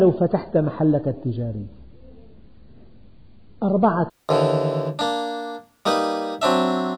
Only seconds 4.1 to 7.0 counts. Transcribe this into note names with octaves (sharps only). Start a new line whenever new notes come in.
D#2 D3 E3
A#3 D4
G3 A#3 D#4 B4
F#3 C4 D4 E5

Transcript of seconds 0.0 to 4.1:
لو فتحت محلك التجاري. أربعة